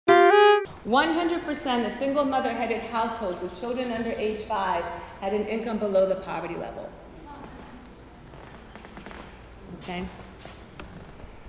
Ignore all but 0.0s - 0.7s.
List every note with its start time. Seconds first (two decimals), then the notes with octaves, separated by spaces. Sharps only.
0.08 F4 G4
0.31 G#4